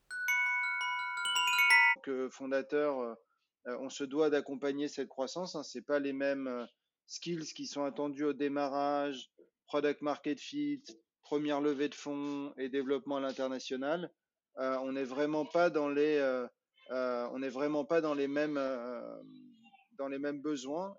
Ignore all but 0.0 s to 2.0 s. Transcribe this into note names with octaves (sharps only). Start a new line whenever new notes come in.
F#6
B5 C#7
B5
F6
B5
F6
F6
F#7
B5 F7
D#7
F6
C#7
A#5 B6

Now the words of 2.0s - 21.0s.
que fondateur, on se doit d'accompagner cette croissance. Hein. C'est pas les mêmes skills qui sont attendus au démarrage, product market fit, première levée de fonds et développement à l'international. Euh, on n'est vraiment pas dans les, euh, on n'est vraiment pas dans les mêmes, euh, dans les mêmes besoins.